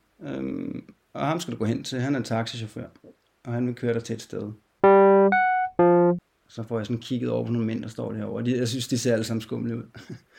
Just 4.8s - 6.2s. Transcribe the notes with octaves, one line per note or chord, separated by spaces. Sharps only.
G3
F#5
F3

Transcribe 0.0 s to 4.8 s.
øhm, og ham skal du gå hen til. Han er en taxichauffør, og han vil køre dig til et sted.